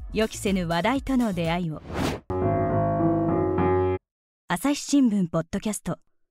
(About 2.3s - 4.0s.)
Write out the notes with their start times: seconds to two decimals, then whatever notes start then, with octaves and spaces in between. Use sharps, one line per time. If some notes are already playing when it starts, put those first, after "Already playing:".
Already playing: F#2
2.41 G#1
2.70 G#1
2.99 E3
3.28 F#2
3.58 F#2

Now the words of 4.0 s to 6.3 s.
朝日新聞ポッドキャスト。